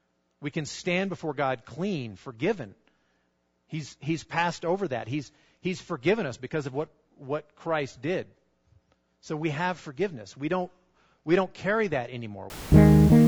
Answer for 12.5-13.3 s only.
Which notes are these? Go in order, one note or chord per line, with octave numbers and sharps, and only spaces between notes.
D#2 D#3 G#3
D#3 A#3